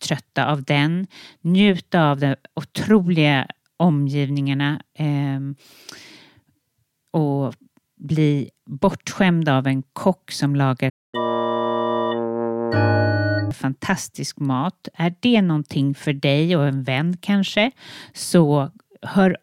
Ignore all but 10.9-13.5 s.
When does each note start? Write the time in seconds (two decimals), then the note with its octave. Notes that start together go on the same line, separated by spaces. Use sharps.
11.15 A#2 D#5 B5 D6
12.72 G#2 D4 D#5 G#5 F#6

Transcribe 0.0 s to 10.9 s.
trötta av den. Njuta av de otroliga omgivningarna eh, och bli bortskämd av en kock som lagar